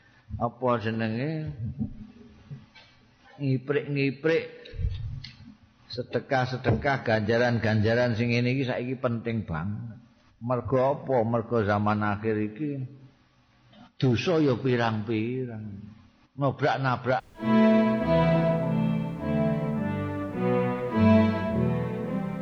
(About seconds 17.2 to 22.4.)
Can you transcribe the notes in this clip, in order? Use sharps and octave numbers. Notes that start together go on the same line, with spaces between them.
B2 A3 E4
D2 C3 E3 B3 E4
C3 E3 A3 D4
E2 D3 A3 C4 E4
G2 D3 G3 D4
B2 F#3 B3
G2 F#3 A3 E4
E2 B2 F#3 A3
C3 G3 C4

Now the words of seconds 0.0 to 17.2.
apa jenenge? Ngiprik-ngiprik sedekah-sedekah ganjaran-ganjaran sing ngene iki saiki penting banget. Mergo apa? Mergo zaman akhir iki dosa ya pirang-pirang. Nabrak-nabrak